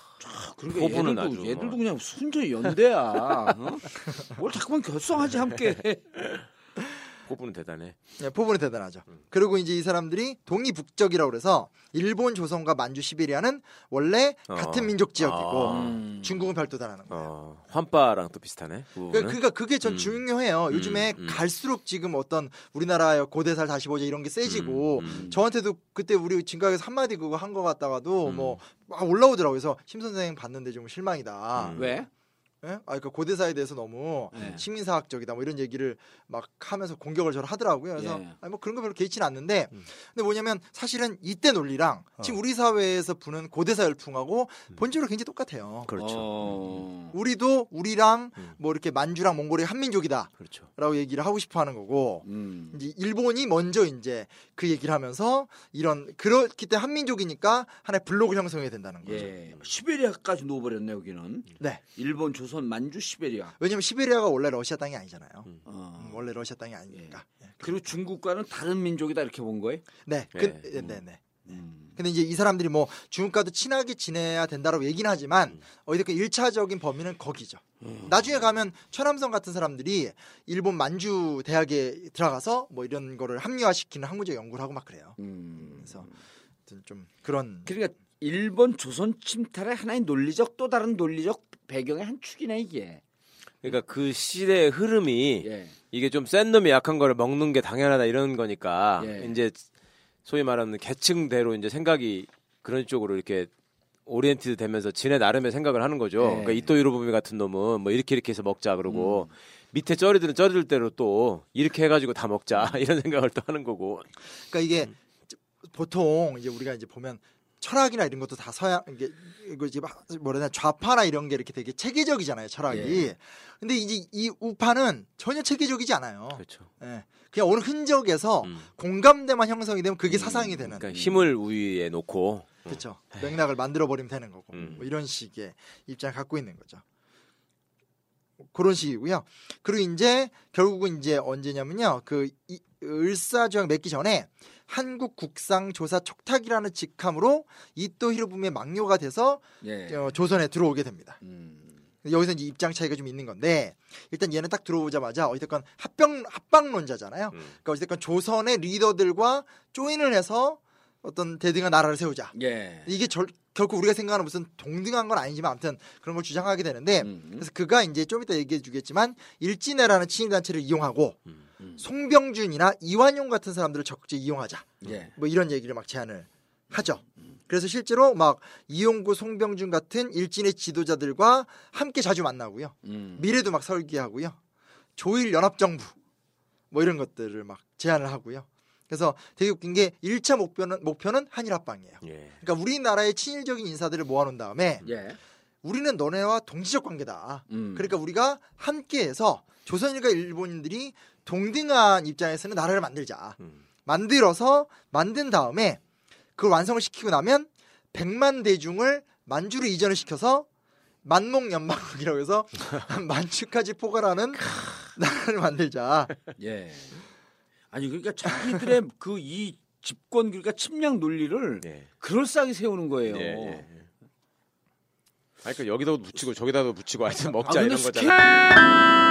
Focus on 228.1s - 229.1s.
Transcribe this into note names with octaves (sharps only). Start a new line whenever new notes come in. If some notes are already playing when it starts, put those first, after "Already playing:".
Already playing: F#4 G6
A6
A6
E4 G6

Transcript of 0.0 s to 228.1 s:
그거는 얘들도 아주 얘들도 뭐. 그냥 순전히 연대야. 어? 뭘 자꾸만 결성하지 함께. 그분은 대단해. 네, 포부는 대단하죠. 그리고 이제 이 사람들이 동이 북적이라고 그래서 일본, 조선과 만주, 시베리아는 원래 어. 같은 민족 지역이고 아. 음. 중국은 별도다라는 거예요. 어, 환빠랑 또 비슷하네. 그 그, 부분은. 그러니까 그게 전 음. 중요해요. 음, 요즘에 음. 갈수록 지금 어떤 우리나라의 고대살 다시 보자 이런 게 세지고 음, 음. 저한테도 그때 우리 진각에서 한마디 그거 한 거 같다가도 음. 뭐막 올라오더라고요. 그래서 심 선생 봤는데 좀 실망이다. 음. 왜? 예? 아, 그러니까 고대사에 대해서 너무 네. 식민사학적이다 뭐 이런 얘기를 막 하면서 공격을 저를 하더라고요. 그래서 예. 아니, 뭐 그런 거 별로 개의치는 않는데 음. 근데 뭐냐면 사실은 이때 논리랑 어. 지금 우리 사회에서 부는 고대사 열풍하고 음. 본질로 굉장히 똑같아요. 그렇죠. 어. 우리도 우리랑 음. 뭐 이렇게 만주랑 몽골이 한민족이다라고 그렇죠. 얘기를 하고 싶어 하는 거고 음. 이제 일본이 먼저 이제 그 얘기를 하면서 이런 그렇기 때문에 한민족이니까 하나의 블록을 형성해야 된다는 거죠. 예. 시베리아까지 놓아버렸네 여기는. 네. 일본, 조 선, 만주, 시베리아. 왜냐면 시베리아가 원래 러시아 땅이 아니잖아요. 어. 음, 원래 러시아 땅이 아니니까. 예. 그리고 중국과는 다른 민족이다 이렇게 본 거예요? 네. 네. 그, 네, 네, 네. 음. 근데 이제 이 사람들이 뭐 중국과도 친하게 지내야 된다라고 얘기는 하지만 어디든 일차적인 범위는 거기죠. 나중에 가면 최남성 같은 사람들이 일본 만주 대학에 들어가서 뭐 이런 거를 합리화시키는 학문적 연구를 하고 막 그래요. 음. 그래서 좀 그런 그러니까 일본 조선 침탈의 하나의 논리적 또 다른 논리적 배경의 한 축이네 이게. 그러니까 그 시대의 흐름이 예. 이게 좀 센 놈이 약한 거를 먹는 게 당연하다 이런 거니까 예. 이제 소위 말하는 계층대로 이제 생각이 그런 쪽으로 이렇게 oriented 되면서 지네 나름의 생각을 하는 거죠. 예. 그러니까 이토 히로부미 같은 놈은 뭐 이렇게 이렇게 해서 먹자 그러고 음. 밑에 쩌리들은 쩌리들 대로 또 이렇게 해가지고 다 먹자 이런 생각을 또 하는 거고. 그러니까 이게 보통 이제 우리가 이제 보면 철학이나 이런 것도 다 서양 이게 이거 이제 막 뭐라 해야 좌파나 이런 게 이렇게 되게 체계적이잖아요 철학이. 예. 근데 이제 이 우파는 전혀 체계적이지 않아요. 그렇죠. 예. 그냥 어느 흔적에서 음. 공감대만 형성이 되면 그게 사상이 되는. 그러니까 힘을 우위에 놓고 그렇죠. 맥락을 만들어 버리면 되는 거고 음. 뭐 이런 식의 입장을 갖고 있는 거죠. 그런 식이고요. 그리고 이제 결국은 이제 언제냐면요. 그 이, 을사조약 맺기 전에 한국 국상 조사 촉탁이라는 직함으로 이토 히로부미의 막료가 돼서 예. 어, 조선에 들어오게 됩니다. 음. 여기서 이제 입장 차이가 좀 있는 건데 일단 얘는 딱 들어오자마자 어쨌건 합병 합방론자잖아요. 음. 그러니까 어쨌건 조선의 리더들과 조인을 해서 어떤 대등한 나라를 세우자. 예. 이게 절, 결코 우리가 생각하는 무슨 동등한 건 아니지만 아무튼 그런 걸 주장하게 되는데 음. 그래서 그가 이제 좀 이따 얘기해 주겠지만 일진회라는 친일 단체를 이용하고 음. 송병준이나 이완용 같은 사람들을 적극적으로 이용하자. 예. 뭐 이런 얘기를 막 제안을 하죠. 그래서 실제로 막 이용구, 송병준 같은 일진의 지도자들과 함께 자주 만나고요. 음. 미래도 막 설계하고요. 조일 연합 정부 뭐 이런 것들을 막 제안을 하고요. 그래서 되게 웃긴 게 1차 목표는 목표는 한일 합방이에요. 예. 그러니까 우리나라의 친일적인 인사들을 모아놓은 다음에 예. 우리는 너네와 동지적 관계다. 음. 그러니까 우리가 함께해서 조선인과 일본인들이 동등한 입장에서는 나라를 만들자. 음. 만들어서 만든 다음에 그걸 완성을 시키고 나면 백만 대중을 만주로 이전을 시켜서 만목 연방국이라고 해서 만주까지 포괄하는 나라를 만들자. 예. 아니 그러니까 자기들의 그 이 집권 그러니까 침략 논리를 예. 그럴싸하게 세우는 거예요. 예, 예. 아니, 그러니까 여기다도 붙이고 저기다도 붙이고 하여튼 아 먹자 근데 이런 거잖아.